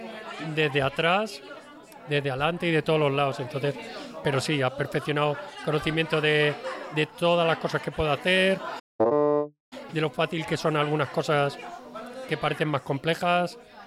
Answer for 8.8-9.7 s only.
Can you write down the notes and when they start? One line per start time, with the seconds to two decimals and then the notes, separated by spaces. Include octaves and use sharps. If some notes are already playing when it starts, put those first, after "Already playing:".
9.00 A2
9.05 A#2
9.11 D3